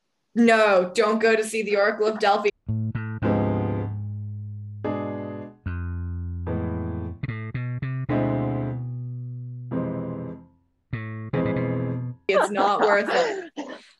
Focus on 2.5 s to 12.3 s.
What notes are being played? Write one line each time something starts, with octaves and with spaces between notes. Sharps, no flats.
A2
A2
D2 G#2 C3 F3 G#3 B3
B2 G#3 D4 G#4
F2
A2 E3 G#3 B3
B2
A2
B2
C3
D2 B2 D3 G#3 C4 E4
F2 C3 E3 G#3 C4
A2
F2 B2 E3 G#3 C4 G#4
A2
B2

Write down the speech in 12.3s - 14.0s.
It's not worth it.